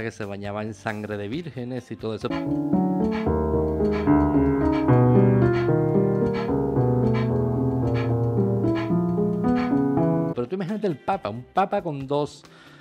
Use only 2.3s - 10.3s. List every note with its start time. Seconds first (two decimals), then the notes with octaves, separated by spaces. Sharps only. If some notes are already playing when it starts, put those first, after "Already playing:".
Already playing: E3 C#4
2.46 D3
2.73 F#3
3.00 A3
3.26 D#2
3.53 D#3
3.80 G#3
4.07 D2
4.34 C#3
4.61 D#4
4.88 B2
5.15 G3
5.42 F4
5.68 D#3
5.94 G3
6.21 A#3
6.48 C#2
6.76 B2
7.03 A3
7.29 E2
7.56 C3
7.82 A#2
8.09 A#2
8.37 G3
8.64 E4
8.90 F3
9.17 G#3
9.44 B3
9.71 C#3
9.97 E3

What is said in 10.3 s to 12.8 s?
Pero tú imagínate el Papa, un Papa con dos,